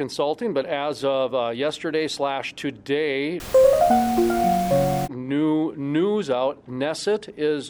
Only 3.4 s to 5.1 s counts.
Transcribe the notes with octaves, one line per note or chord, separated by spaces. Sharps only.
C5
C#5
D#5
F5
A#3 F#5
F4
F5
F#3
C#3 C#5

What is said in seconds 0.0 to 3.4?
Consulting, but as of uh, yesterday slash today,